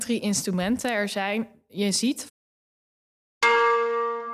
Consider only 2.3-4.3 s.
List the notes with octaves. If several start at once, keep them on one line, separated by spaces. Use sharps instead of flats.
A#3